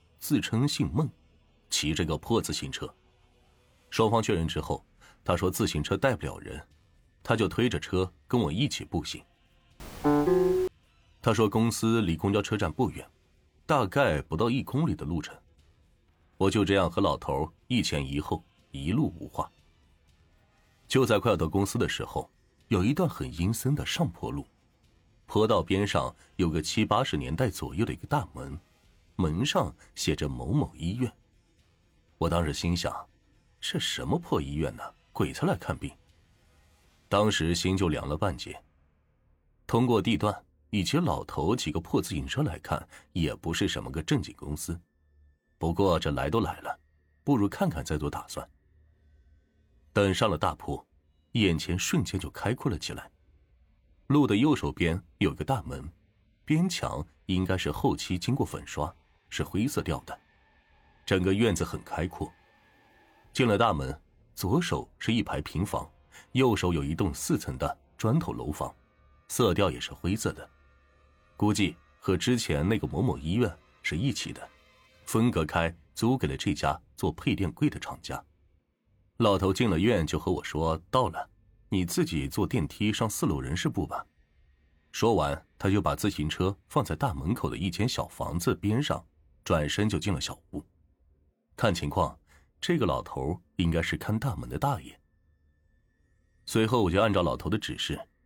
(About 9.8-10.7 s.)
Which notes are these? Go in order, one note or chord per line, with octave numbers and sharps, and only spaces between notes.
D3 G5
F3 F#4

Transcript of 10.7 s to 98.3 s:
他说：“公司离公交车站不远，大概不到一公里的路程。”我就这样和老头一前一后，一路无话。就在快要到公司的时候，有一段很阴森的上坡路，坡道边上有个七八十年代左右的一个大门，门上写着某某医院。我当时心想，这什么破医院呢？鬼才来看病。当时心就凉了半截。通过地段以及老头几个破自行车来看，也不是什么个正经公司。不过这来都来了，不如看看再做打算。等上了大坡，眼前瞬间就开阔了起来。路的右手边有个大门，边墙应该是后期经过粉刷，是灰色调的。整个院子很开阔。进了大门，左手是一排平房，右手有一栋四层的砖头楼房，色调也是灰色的，估计和之前那个某某医院是一起的，分隔开租给了这家做配电柜的厂家。老头进了院就和我说：“到了，你自己坐电梯上四楼人事部吧。”说完，他就把自行车放在大门口的一间小房子边上，转身就进了小屋。看情况，这个老头应该是看大门的大爷。随后，我就按照老头的指示，